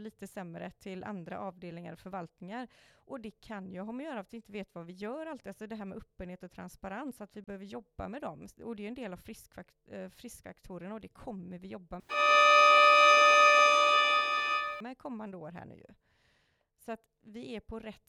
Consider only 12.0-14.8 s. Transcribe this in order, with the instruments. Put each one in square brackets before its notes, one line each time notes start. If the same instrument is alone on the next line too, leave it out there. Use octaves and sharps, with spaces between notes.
[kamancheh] D5 D#6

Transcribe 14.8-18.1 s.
med kommande år här nu. Så att vi är på rätt